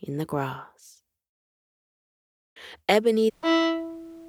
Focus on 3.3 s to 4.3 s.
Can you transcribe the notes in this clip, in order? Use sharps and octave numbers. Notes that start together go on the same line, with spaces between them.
E4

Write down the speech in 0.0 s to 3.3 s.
in the grass. Ebony